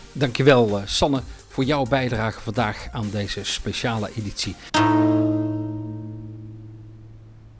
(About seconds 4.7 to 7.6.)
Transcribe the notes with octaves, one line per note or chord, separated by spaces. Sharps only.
A2 D#4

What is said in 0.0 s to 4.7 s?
Dankjewel eh, Sanne voor jouw bijdrage vandaag aan deze speciale editie.